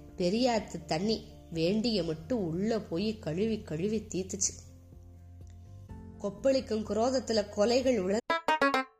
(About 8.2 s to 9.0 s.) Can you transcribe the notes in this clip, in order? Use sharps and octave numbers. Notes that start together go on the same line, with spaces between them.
E4
D#4
C#4
C4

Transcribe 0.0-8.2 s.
பெரியாத்து தண்ணி வேண்டிய மட்டும் உள்ள போய் கழுவி கழுவி தீத்துச்சு. கொப்பளிக்கும் குரோதத்துல கொலைகள்